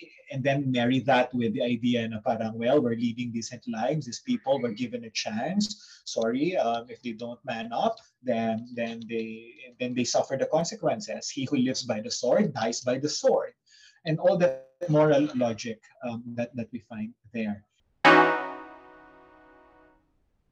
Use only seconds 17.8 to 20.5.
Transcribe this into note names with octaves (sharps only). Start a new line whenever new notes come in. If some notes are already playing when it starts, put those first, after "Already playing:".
E3 C#4 D#4 F#4